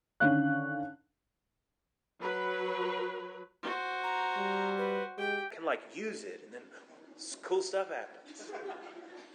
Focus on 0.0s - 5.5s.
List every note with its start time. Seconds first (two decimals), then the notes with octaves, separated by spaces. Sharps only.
0.20 D3 D#3 C#4 F5 F#6
2.21 F#3 B4
3.63 F#4 C5
4.03 A#5
4.37 G3
4.78 B4
5.18 G#3 G4 G5